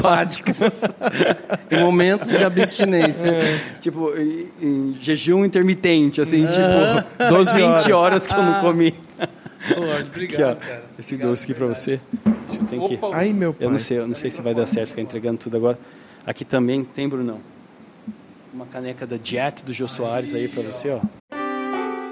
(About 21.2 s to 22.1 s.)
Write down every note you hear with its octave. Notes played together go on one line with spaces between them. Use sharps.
C4 D4 G4
F#4 G#4 A4